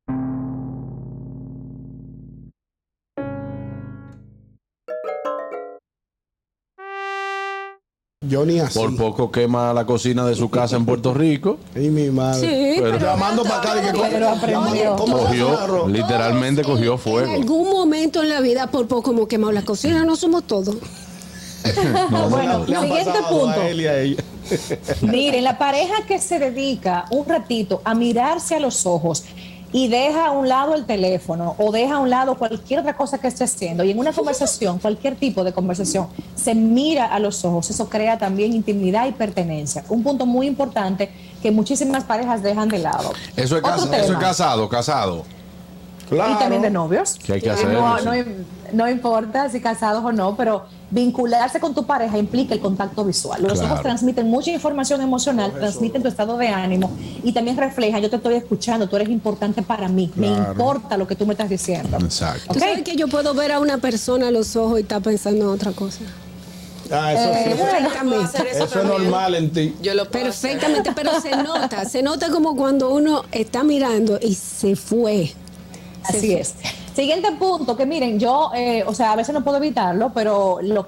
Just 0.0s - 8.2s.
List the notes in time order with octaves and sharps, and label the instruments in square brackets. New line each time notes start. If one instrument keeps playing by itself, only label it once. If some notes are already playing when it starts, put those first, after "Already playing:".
[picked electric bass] A1 C3 C4
[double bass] G#1 C3 [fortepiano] C#4
[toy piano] B4 D#5
A4 A#4 C5 D5 F#5
D4 C5 D5 C6 D6 E6
E5
G#4 B4 F5
[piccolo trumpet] G4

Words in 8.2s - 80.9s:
Yo ni así. Por poco quema la cocina de su casa en Puerto Rico. Y mi madre. Sí, Pero- pero Llamando para acá. dije, ¿cómo- Pero aprendió. ¿cómo se hace un Cogió, literalmente cogió fuego. En algún momento en la vida, por poco como quemado la cocina, no somos todos. bueno, Le han siguiente punto. A él y a ella. Miren, la pareja que se dedica un ratito a mirarse a los ojos y deja a un lado el teléfono o deja a un lado cualquier otra cosa que esté haciendo y en una conversación, cualquier tipo de conversación, se mira a los ojos, eso crea también intimidad y pertenencia. Un punto muy importante que muchísimas parejas dejan de lado. Eso es, eso es tema. casado, Y también de novios. Que hay que Eh, hacerlo, No, sí. no, no importa si casados o no, pero vincularse con tu pareja implica el contacto visual. Los Claro. ojos transmiten mucha información emocional, transmiten tu estado de ánimo y también reflejan, yo te estoy escuchando, tú eres importante para mí, me importa lo que tú me estás diciendo. Exacto. Tú Ok. sabes que yo puedo ver a una persona a los ojos y está pensando en otra cosa. Ah, eso, Eh, sí. bueno. eso es normal en ti. Yo lo hacer. Perfectamente, pero se nota, se nota como cuando uno está mirando y se fue. Así es. Siguiente punto, que miren, yo, eh, o sea, a veces no puedo evitarlo, pero lo